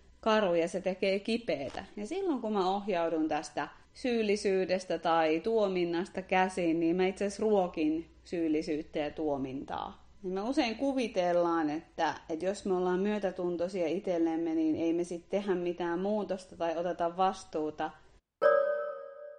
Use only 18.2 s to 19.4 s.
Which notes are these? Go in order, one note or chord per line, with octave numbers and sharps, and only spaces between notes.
A#4 C#5 D5 D#6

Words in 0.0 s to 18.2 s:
karu ja se tekee kipeätä. Ja silloin kun mä ohjaudun tästä syyllisyydestä tai tuominnasta käsiin, niin mä itse asiassa ruokin syyllisyyttä ja tuomintaa. Niin me usein kuvitellaan, että, että jos me ollaan myötätuntoisia itsellemme, niin ei me sitten tehdä mitään muutosta tai oteta vastuuta.